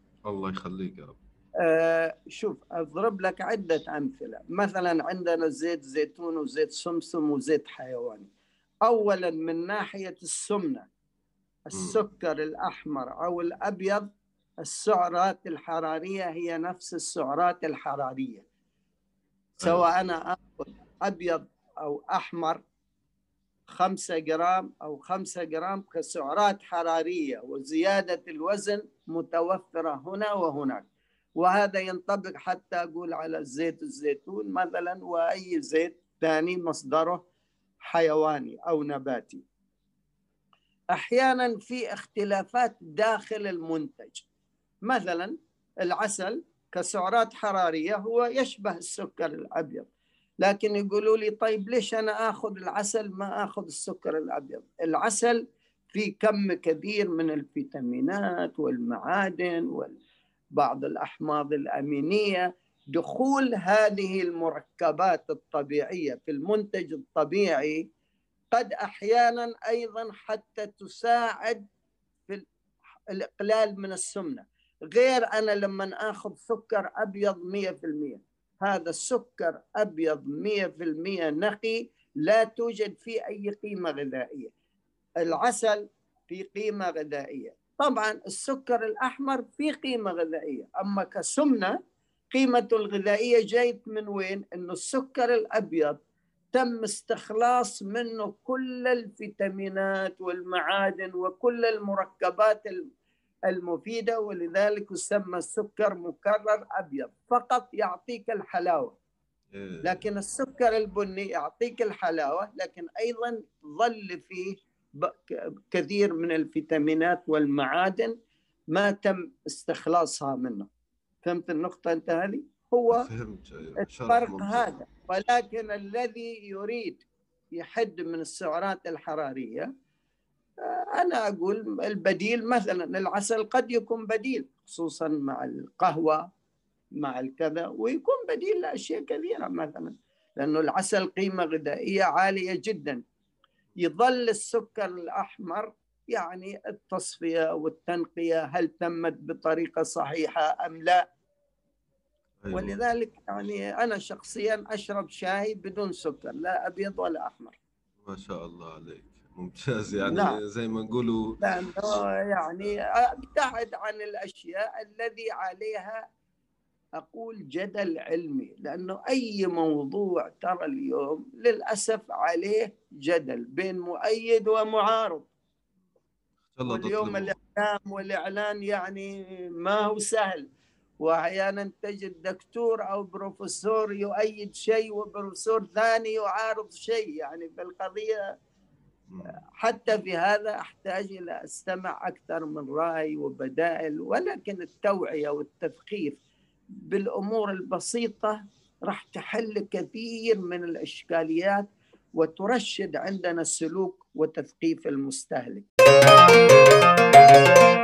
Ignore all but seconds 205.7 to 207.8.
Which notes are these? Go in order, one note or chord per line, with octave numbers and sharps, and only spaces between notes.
C5
C#3 C#5
C#3
D#5
F3
A#3 A#4
C#3 C5
C#3 D#5
F3
A#3
C#3 F5
C#3
C#5
F3
A#3 C5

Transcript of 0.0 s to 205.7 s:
الله يخليك يا رب. شوف أضرب لك عدة أمثلة. مثلا عندنا زيت زيتون وزيت سمسم وزيت حيواني. أولا من ناحية السمنة السكر الأحمر أو الأبيض السعرات الحرارية هي نفس السعرات الحرارية. سواء أنا أخذ أبيض أو أحمر خمسة جرام أو خمسة جرام كسعرات حرارية وزيادة الوزن متوفرة هنا وهناك. وهذا ينطبق حتى أقول على زيت الزيتون مثلا وأي زيت ثاني مصدره حيواني أو نباتي. أحيانا في اختلافات داخل المنتج. مثلا العسل كسعرات حرارية هو يشبه السكر الأبيض لكن يقولوا لي طيب ليش أنا أخذ العسل ما أخذ السكر الأبيض؟ العسل في كم كبير من الفيتامينات والمعادن وبعض الأحماض الأمينية دخول هذه المركبات الطبيعية في المنتج الطبيعي قد أحيانا أيضا حتى تساعد في الإقلال من السمنة. غير أنا لما أخذ سكر أبيض 100% هذا السكر أبيض 100% نقي لا توجد فيه أي قيمة غذائية. العسل في قيمة غذائية. طبعا السكر الأحمر في قيمة غذائية أما كسمنة قيمته الغذائية جايت من وين؟ إنه السكر الأبيض تم استخلاص منه كل الفيتامينات والمعادن وكل المركبات المفيدة ولذلك يسمى السكر مكرر أبيض. فقط يعطيك الحلاوة. إيه، لكن السكر البني يعطيك الحلاوة لكن أيضا ظل فيه كثير من الفيتامينات والمعادن ما تم استخلاصها منه فهمت النقطة أنت هذه؟ هو فهمت أيوة. الفرق ممتاز. هذا ولكن الذي يريد يحد من السعرات الحرارية آه، أنا أقول البديل مثلا العسل قد يكون بديل خصوصا مع القهوة مع الكذا ويكون بديل لأشياء كثيرة مثلا لأنه العسل قيمة غذائية عالية جدا يظل السكر الأحمر يعني التصفية والتنقية هل تمت بطريقة صحيحة أم لا أيوة. ولذلك يعني أنا شخصيا أشرب شاي بدون سكر لا أبيض ولا أحمر ما شاء الله عليك ممتاز يعني نعم. زي ما نقولوا لأنه يعني أبتعد عن الأشياء الذي عليها أقول جدل علمي لأنه أي موضوع ترى اليوم للأسف عليه جدل بين مؤيد ومعارض واليوم الأمور. الإعلام والإعلان يعني ما هو سهل وأحيانا تجد دكتور أو بروفيسور يؤيد شيء وبروفيسور ثاني يعارض شيء يعني في القضية مم. حتى في هذا أحتاج إلى أستمع أكثر من رأي وبدائل ولكن التوعية والتثقيف بالأمور البسيطة راح تحل كثير من الإشكاليات وترشد عندنا سلوك وتثقيف المستهلك.